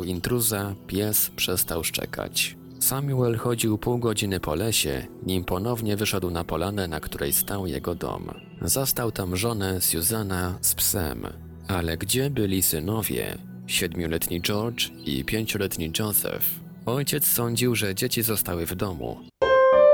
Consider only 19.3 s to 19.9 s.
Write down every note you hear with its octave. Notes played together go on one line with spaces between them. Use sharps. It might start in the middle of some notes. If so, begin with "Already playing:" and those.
C5
D5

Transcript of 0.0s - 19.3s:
intruza, pies przestał szczekać. Samuel chodził pół godziny po lesie, nim ponownie wyszedł na polanę, na której stał jego dom. Zastał tam żonę Susana z psem. Ale gdzie byli synowie? Siedmioletni George i pięcioletni Joseph. Ojciec sądził, że dzieci zostały w domu.